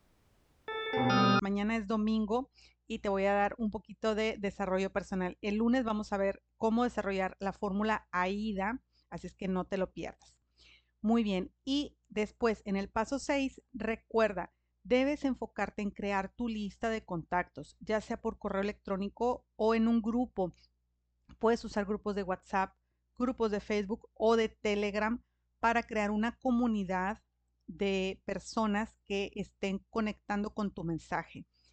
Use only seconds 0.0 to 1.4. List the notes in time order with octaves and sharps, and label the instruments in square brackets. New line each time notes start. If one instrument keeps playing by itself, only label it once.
[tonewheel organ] A4
[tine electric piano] B2 C4 [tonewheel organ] A4
[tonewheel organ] G3 D#6 F6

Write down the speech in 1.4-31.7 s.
Mañana es domingo y te voy a dar un poquito de desarrollo personal. El lunes vamos a ver cómo desarrollar la fórmula AIDA, así es que no te lo pierdas. Muy bien. Y después, en el paso 6, recuerda, debes enfocarte en crear tu lista de contactos, ya sea por correo electrónico o en un grupo. Puedes usar grupos de WhatsApp, grupos de Facebook o de Telegram para crear una comunidad de personas que estén conectando con tu mensaje.